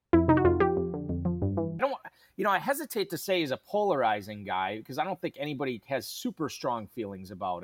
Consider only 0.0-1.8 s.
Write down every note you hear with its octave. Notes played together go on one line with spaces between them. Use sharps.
F2 E4
C3 D#4
F#4
F2 F4
F3 G4
F2
D3
F2
F3
G2
E3